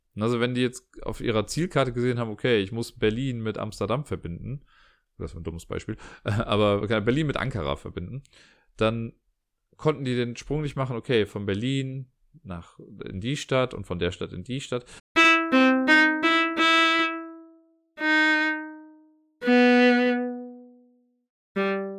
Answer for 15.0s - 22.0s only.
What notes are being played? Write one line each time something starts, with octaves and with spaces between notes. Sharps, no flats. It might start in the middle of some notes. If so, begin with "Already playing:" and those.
E4
C4
D#4
E4
E4
D#4
B3
G3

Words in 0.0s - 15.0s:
Also wenn die jetzt auf ihrer Zielkarte gesehen haben, okay, ich muss Berlin mit Amsterdam verbinden, das ist ein dummes Beispiel, aber Berlin mit Ankara verbinden, dann konnten die den Sprung nicht machen, okay, von Berlin nach in die Stadt und von der Stadt in die Stadt.